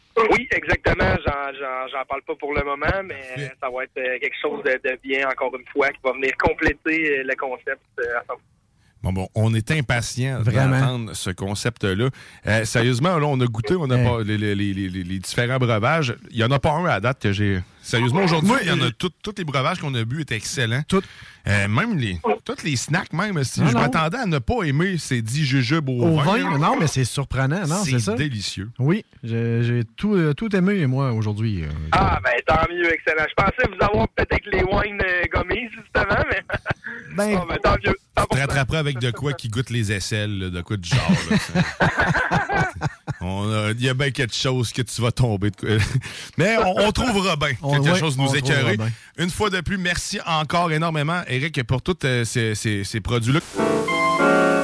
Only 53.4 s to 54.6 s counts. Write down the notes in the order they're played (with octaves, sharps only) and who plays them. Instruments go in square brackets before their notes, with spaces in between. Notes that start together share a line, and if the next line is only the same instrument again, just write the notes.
[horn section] G2 C#3 E3 A3 A#4
F#2 E3 C6
F3 G#3 A#3 C#4 F#4